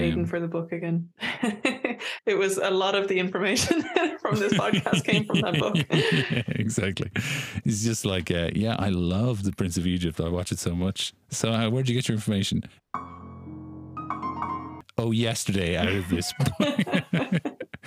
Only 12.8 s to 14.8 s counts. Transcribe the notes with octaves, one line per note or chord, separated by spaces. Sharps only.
F2 C#6
F1
D#3
F1
D#3 D#6
C#6
F2 C6
A#5
C#6
D#3 C6